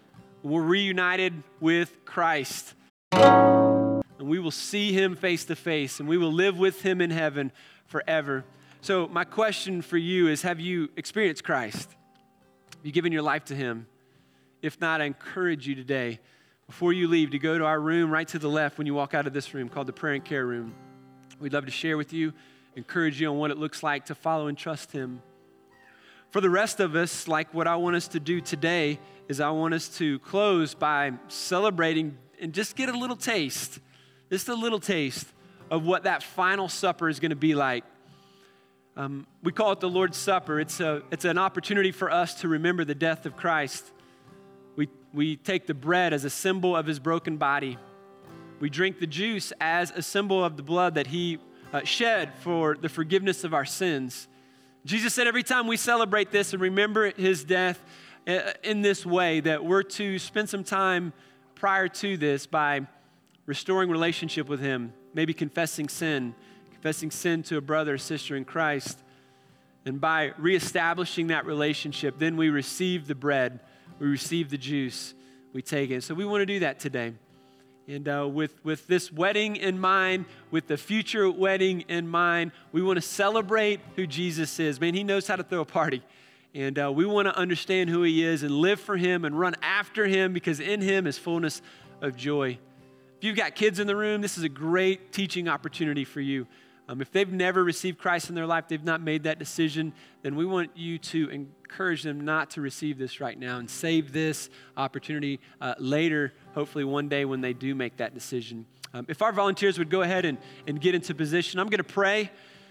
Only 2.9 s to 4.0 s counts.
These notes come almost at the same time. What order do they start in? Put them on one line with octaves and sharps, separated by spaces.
F#3 A2 B3 C#4 D#4